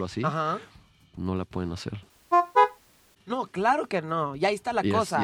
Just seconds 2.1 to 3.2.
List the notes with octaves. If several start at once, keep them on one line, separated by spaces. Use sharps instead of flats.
F4
G#4 B4